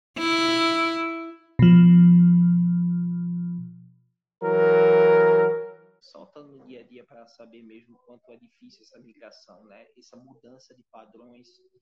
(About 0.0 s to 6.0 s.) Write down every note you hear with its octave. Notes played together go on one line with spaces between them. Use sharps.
E4
B2 F3
E3 F#3 A#4